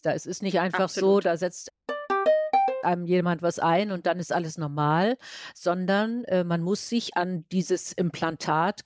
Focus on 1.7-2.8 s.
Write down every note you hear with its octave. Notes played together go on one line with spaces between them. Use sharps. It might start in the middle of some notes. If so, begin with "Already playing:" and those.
D5
G4
D#5
G5
C5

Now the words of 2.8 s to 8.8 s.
einem jemand was ein und dann ist alles normal, sondern äh, man muss sich an dieses Implantat